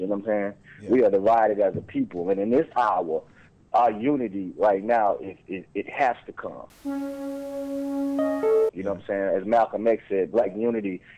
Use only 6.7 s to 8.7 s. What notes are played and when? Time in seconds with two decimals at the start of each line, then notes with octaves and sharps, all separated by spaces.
6.85 C#4
8.19 D#5
8.43 A4